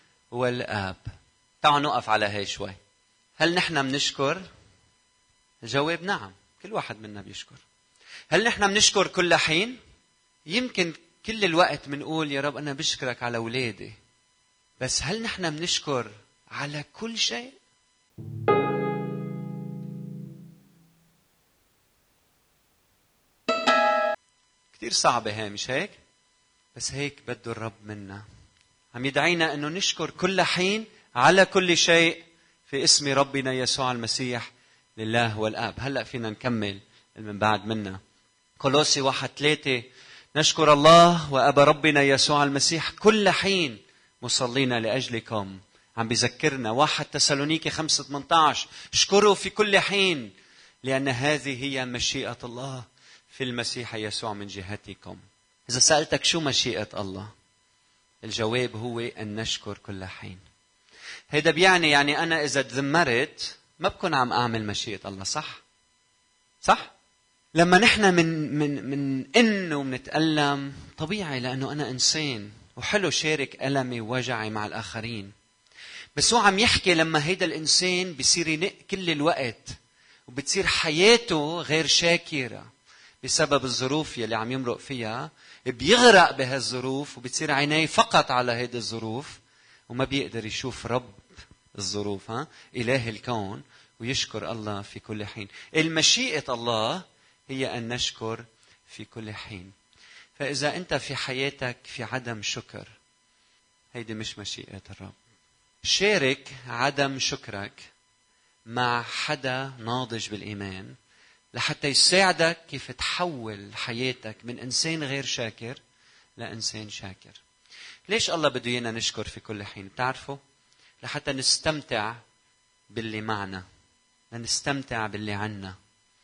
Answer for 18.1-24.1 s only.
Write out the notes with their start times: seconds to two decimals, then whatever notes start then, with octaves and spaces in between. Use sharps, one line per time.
18.18 G1 A2
18.48 C#3 E3 G3 G#4
23.49 E5
23.67 D#5 E5 G#5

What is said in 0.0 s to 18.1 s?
والآب. تعالوا نقف على هي شوي. هل نحن بنشكر الجواب نعم. كل واحد منا بيشكر. هل نحن بنشكر كل حين؟ يمكن كل الوقت بنقول يا رب أنا بشكرك على اولادي بس هل نحن بنشكر على كل شيء؟